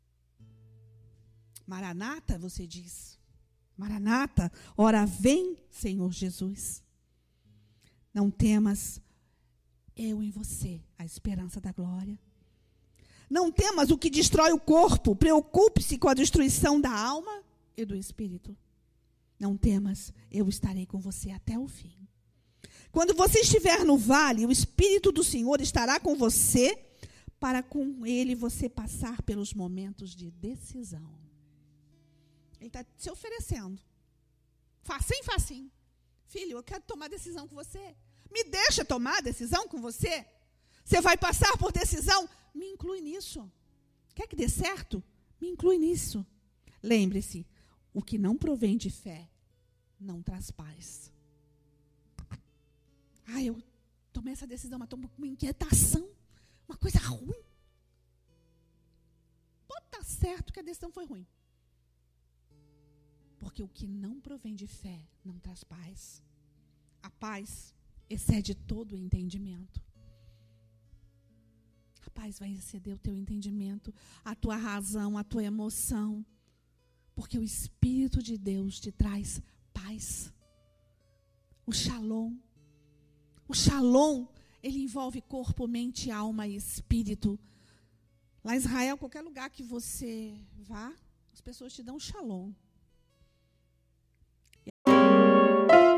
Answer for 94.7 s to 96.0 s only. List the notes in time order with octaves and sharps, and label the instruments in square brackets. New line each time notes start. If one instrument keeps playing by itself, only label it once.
[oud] G3 G#3 A#3 [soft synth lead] C4 [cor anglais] C#5
[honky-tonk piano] F4 E5 [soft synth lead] C6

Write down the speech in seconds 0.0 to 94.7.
Maranata, você diz. Maranata, ora vem, Senhor Jesus. Não temas, eu em você, a esperança da glória. Não temas o que destrói o corpo, preocupe-se com a destruição da alma e do espírito. Não temas, eu estarei com você até o fim. Quando você estiver no vale, o Espírito do Senhor estará com você, para com ele você passar pelos momentos de decisão. Ele está se oferecendo. Facinho, facinho. Filho, eu quero tomar decisão com você. Me deixa tomar decisão com você. Você vai passar por decisão? Me inclui nisso. Quer que dê certo? Me inclui nisso. Lembre-se, o que não provém de fé não traz paz. Ah, eu tomei essa decisão, mas estou com uma inquietação, uma coisa ruim. Pode estar certo que a decisão foi ruim. Porque o que não provém de fé não traz paz. A paz excede todo o entendimento. A paz vai exceder o teu entendimento, a tua razão, a tua emoção. Porque o Espírito de Deus te traz paz. O shalom. O shalom, ele envolve corpo, mente, alma e espírito. Lá em Israel, qualquer lugar que você vá, as pessoas te dão shalom. E